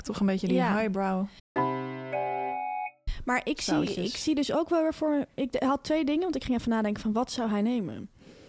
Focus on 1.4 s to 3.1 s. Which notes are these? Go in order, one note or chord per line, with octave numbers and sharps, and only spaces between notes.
C3 D#4 F#5 B5
D5 F#5 G#5